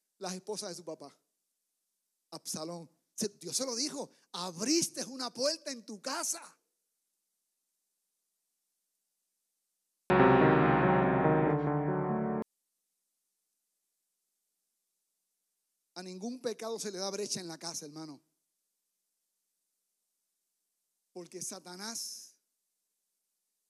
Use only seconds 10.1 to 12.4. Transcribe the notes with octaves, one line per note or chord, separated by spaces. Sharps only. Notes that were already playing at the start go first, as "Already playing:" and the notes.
Already playing: C#2 F#3
C3
D#3
C#2
F#3
C3
D#3
D3
D3
F#3
A3